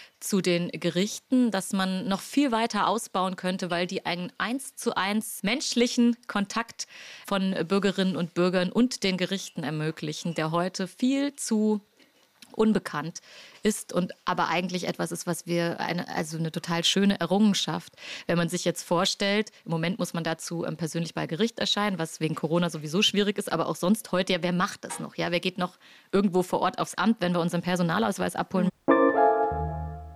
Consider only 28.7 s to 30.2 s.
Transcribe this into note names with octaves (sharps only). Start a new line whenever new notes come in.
C#4 E4 A#4 C5 D6 A6
A4 E5 F5 G#5
D#2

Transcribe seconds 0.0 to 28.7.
zu den Gerichten, das man noch viel weiter ausbauen könnte, weil die einen eins zu eins menschlichen Kontakt von Bürgerinnen und Bürgern und den Gerichten ermöglichen, der heute viel zu unbekannt ist und aber eigentlich etwas ist, was wir eine, also eine total schöne Errungenschaft. Wenn man sich jetzt vorstellt, im Moment muss man dazu ähm, persönlich bei Gericht erscheinen, was wegen Corona sowieso schwierig ist, aber auch sonst heute, ja, wer macht das noch? Ja, wer geht noch irgendwo vor Ort aufs Amt, wenn wir unseren Personalausweis abholen mhm.